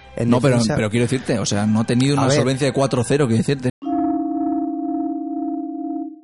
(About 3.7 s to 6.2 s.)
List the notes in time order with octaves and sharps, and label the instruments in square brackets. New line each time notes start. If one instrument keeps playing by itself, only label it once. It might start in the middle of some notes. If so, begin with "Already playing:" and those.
[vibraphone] C#4 D#4 E4 F5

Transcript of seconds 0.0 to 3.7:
En No, pero, pero quiero decirte, o sea, no ha tenido una solvencia de 4-0, quiero decirte.